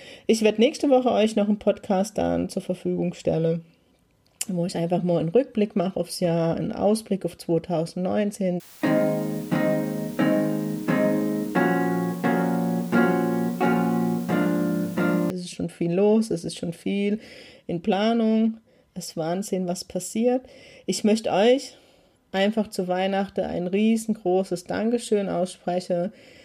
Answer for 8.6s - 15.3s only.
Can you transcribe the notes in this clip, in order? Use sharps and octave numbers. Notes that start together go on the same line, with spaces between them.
D#2 D#3 G#3 C4 D#4
D#2 D#3 G#3 C4 D#4
D#2 D#3 G#3 C4 D#4
D#2 D#3 G#3 C4 D#4
A#2 F3 A#3 C#4 F#4
A#2 F3 A#3 C#4 F#4
A#2 F3 A#3 C#4 F#4
A#2 F3 A#3 C#4 F#4
G#2 F3 A#3 D4
G#2 F3 A#3 D4